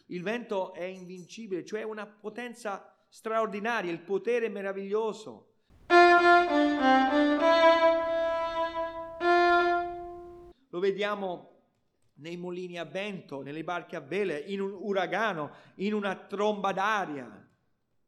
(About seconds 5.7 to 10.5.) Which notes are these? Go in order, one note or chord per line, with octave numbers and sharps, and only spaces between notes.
F4
F4
D4
C4
D4
E4
E4
F4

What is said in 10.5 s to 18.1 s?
Lo vediamo nei mulini a vento, nelle barche a vele, in un uragano, in una tromba d'aria.